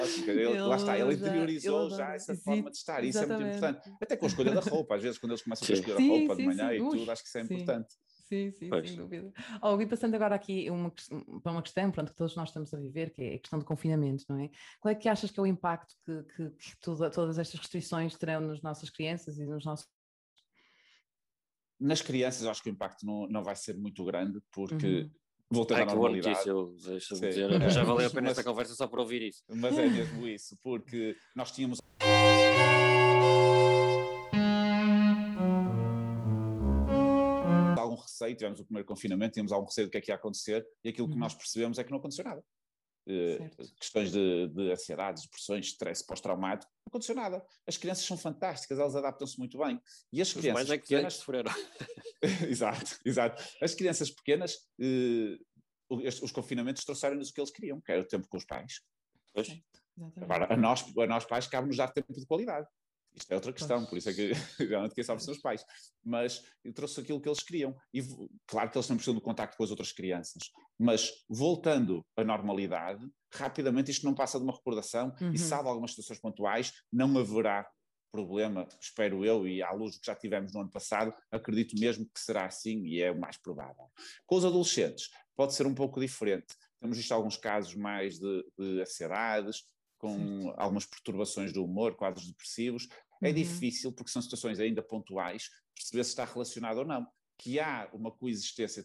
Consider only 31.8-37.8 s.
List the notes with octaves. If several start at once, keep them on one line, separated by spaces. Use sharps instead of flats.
G#2 G4 C5
B2 D4 C#5
C5
G#3
F#3
A#2
A2
C#2
C#4
F3